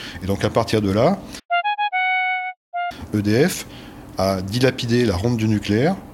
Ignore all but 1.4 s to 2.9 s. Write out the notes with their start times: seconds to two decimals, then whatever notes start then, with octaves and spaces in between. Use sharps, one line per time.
1.50 F5
1.64 G#5
1.78 G#5
1.92 F#5
2.74 F5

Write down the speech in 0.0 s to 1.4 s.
Et donc à partir de là,